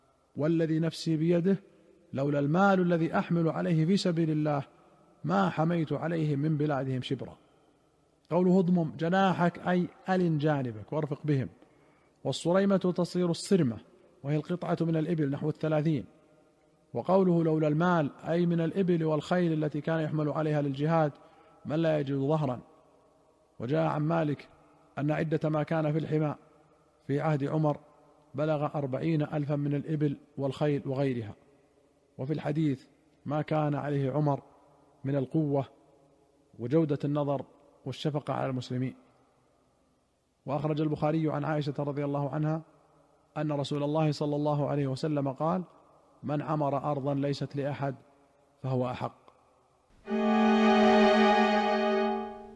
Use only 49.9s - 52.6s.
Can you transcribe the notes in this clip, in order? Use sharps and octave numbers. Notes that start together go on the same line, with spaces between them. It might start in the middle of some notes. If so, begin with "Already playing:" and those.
A3 G4 G#4 D#5 F#5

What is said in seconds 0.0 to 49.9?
والذي نفسي بيده لولا المال الذي أحمل عليه في سبيل الله ما حميت عليهم من بلادهم شبرا. قوله اضمم جناحك أي ألن جانبك وارفق بهم. والصريمة تصير الصرمة وهي القطعة من الإبل نحو الثلاثين. وقوله لولا المال أي من الإبل والخيل التي كان يحمل عليها للجهاد من لا يجد ظهرا. وجاء عن مالك أن عدة ما كان في الحمى في عهد عمر بلغ أربعين ألفا من الإبل والخيل وغيرها. وفي الحديث ما كان عليه عمر من القوة وجودة النظر والشفقة على المسلمين. وأخرج البخاري عن عائشة رضي الله عنها أن رسول الله صلى الله عليه وسلم قال من عمر أرضا ليست لأحد فهو أحق.